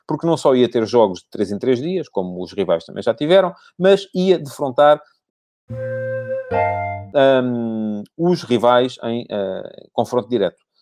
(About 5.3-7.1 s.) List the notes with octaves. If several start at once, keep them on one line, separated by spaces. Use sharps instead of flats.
A#2 C5
G2 A#4 D#5 F5 A5